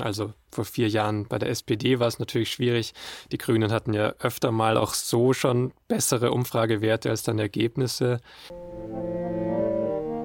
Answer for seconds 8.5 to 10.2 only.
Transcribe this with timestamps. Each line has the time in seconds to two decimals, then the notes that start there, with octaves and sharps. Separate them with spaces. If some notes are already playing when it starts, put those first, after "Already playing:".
Already playing: F3
8.60 A2
8.89 F3 A3 C4
9.13 A3
9.18 A2 A#3
9.46 G3 A#3
9.57 A3
9.75 D#3 A3
10.04 A#3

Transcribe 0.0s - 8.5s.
Also vor vier Jahren bei der SPD war es natürlich schwierig. Die Grünen hatten ja öfter mal auch so schon bessere Umfragewerte als dann Ergebnisse.